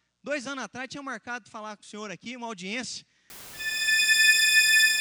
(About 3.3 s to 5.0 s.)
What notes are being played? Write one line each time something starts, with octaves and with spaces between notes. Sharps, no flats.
A6 D#7